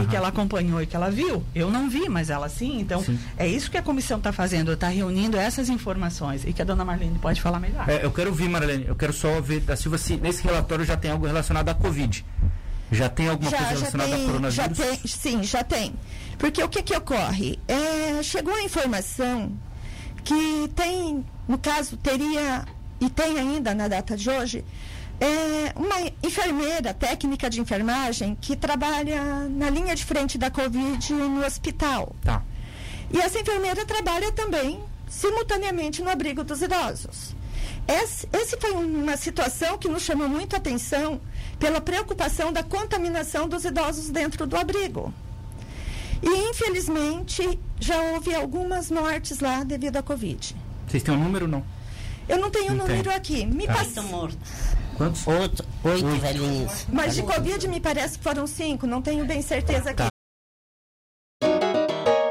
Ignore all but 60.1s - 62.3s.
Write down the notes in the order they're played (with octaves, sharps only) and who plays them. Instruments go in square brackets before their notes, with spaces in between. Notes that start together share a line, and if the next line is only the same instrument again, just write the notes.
[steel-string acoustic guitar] F2 A#2 F#3 D4 D#4 C#5
G3 F#4 G#4 E5 F#5
G3 D#4 F#5
D#3 G3 D4 E5
A#3 A#4 C#5 D#5 G#5